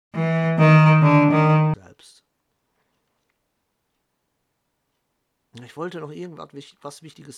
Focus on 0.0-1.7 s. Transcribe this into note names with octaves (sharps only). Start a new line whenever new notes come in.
E3
D#3
D3
D#3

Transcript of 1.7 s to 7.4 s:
selbst. Ich wollte noch irgendwas was Wichtiges